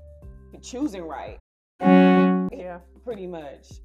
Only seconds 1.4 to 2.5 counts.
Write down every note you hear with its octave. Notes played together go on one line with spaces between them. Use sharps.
F#3 C#4 F#4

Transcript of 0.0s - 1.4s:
choosing right.